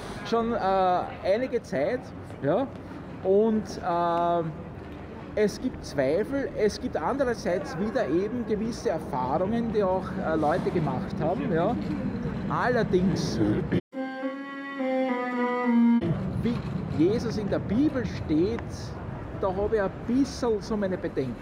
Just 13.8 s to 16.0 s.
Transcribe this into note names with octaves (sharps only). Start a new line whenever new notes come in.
C4
C#4
C4
B3
B3
A#3